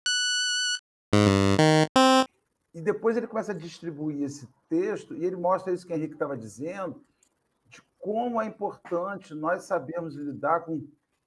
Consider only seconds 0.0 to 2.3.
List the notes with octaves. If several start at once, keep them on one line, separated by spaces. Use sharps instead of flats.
F#6
G#2
G2
D#3
C4